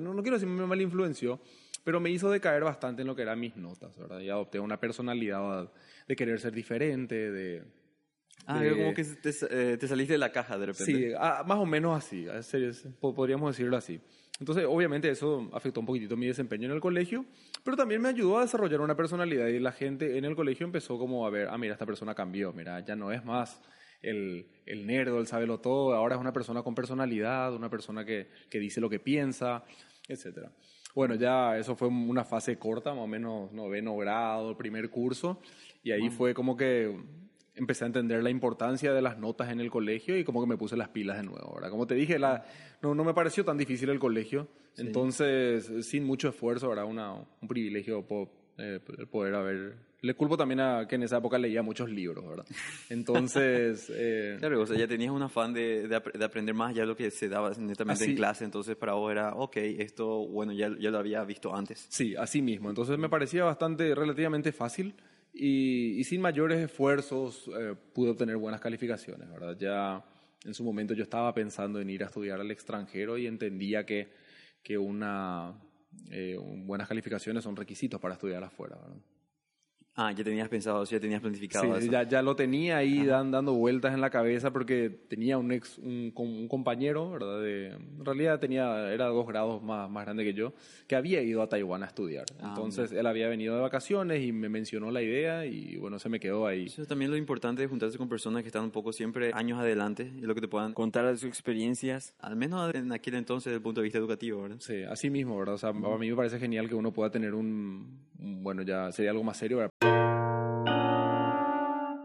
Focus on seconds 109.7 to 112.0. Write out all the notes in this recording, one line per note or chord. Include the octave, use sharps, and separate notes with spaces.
A#2 F4 A4 D5
C#4 D4 D#5 F#5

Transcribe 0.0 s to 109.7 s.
No, no quiero decir me mal influenció, pero me hizo decaer bastante en lo que eran mis notas, ¿verdad? Y adopté una personalidad de querer ser diferente, de Ah, de- como que te, eh, te saliste de la caja de repente. Sí, ah, más o menos así, a serio, podríamos decirlo así. Entonces, obviamente eso afectó un poquitito mi desempeño en el colegio, pero también me ayudó a desarrollar una personalidad y la gente en el colegio empezó como a ver, ah, mira, esta persona cambió, mira, ya no es más el, el nerd, el sabelo todo, ahora es una persona con personalidad, una persona que, que dice lo que piensa, etcétera. Bueno, ya eso fue una fase corta, más o menos noveno grado, primer curso, y ahí fue como que empecé a entender la importancia de las notas en el colegio y como que me puse las pilas de nuevo, ¿verdad? Como te dije, la, no, no me pareció tan difícil el colegio, entonces sin mucho esfuerzo. Una, un privilegio eh, el poder haber... Le culpo también a que en esa época leía muchos libros, ¿verdad? Entonces... eh, Claro, o sea, ya tenías un afán de, de, ap- de aprender más allá de lo que se daba netamente Así- en clase, entonces para vos era, ok, esto, bueno, ya, ya lo había visto antes. Sí, así mismo. Entonces me parecía bastante, relativamente fácil y, y sin mayores esfuerzos eh, pude obtener buenas calificaciones, ¿verdad? Ya en su momento yo estaba pensando en ir a estudiar al extranjero y entendía que, que una, eh, buenas calificaciones son requisitos para estudiar afuera, ¿verdad? Ah, ya tenías pensado, ya tenías planificado Sí, eso. ya, ya lo tenía ahí dan- dando vueltas en la cabeza porque tenía un ex, un, un compañero, ¿verdad? De, en realidad tenía, era dos grados más, más grande que yo, que había ido a Taiwán a estudiar. Ah, Entonces él había venido de vacaciones y me mencionó la idea y bueno, se me quedó ahí. Eso es también lo importante de juntarse con personas que están un poco siempre años adelante y lo que te puedan contar de sus experiencias, al menos en aquel entonces desde el punto de vista educativo, ¿verdad? Sí, así mismo, ¿verdad? O sea, a mí me parece genial que uno pueda tener un- bueno, ya sería algo más serio, ¿verdad?